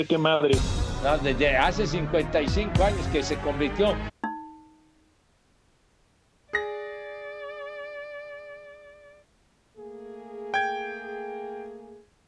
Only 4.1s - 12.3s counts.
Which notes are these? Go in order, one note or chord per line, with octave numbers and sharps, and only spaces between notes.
D#4
G#4 D5 A#6
A3 A#3 G#4
G5 G#6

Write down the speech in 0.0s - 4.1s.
qué madre. No, desde hace 55 años que se convirtió